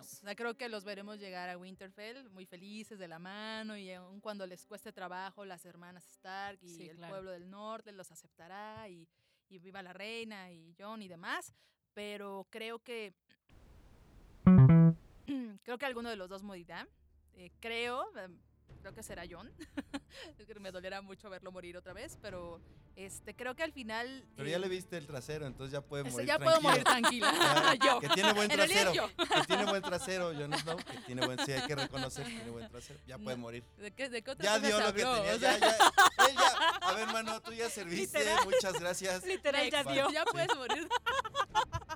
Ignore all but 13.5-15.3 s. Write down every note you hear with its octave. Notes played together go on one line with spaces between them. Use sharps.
F#3
C3
E3